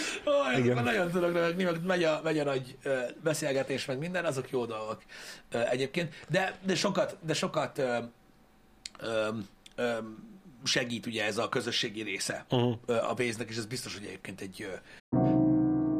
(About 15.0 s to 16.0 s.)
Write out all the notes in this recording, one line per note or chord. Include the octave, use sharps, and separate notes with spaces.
C#2 C3 D#3 F#3 A#3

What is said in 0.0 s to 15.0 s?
Oh, Igen. Nagyon tudok röhögni, meg megy a, megy a nagy ö, beszélgetés, meg minden, azok jó dolgok ö, egyébként. De, de sokat, de sokat ö, ö, ö, segít ugye ez a közösségi része Uh-huh. a pénznek, és ez biztos, hogy egyébként egy, ö,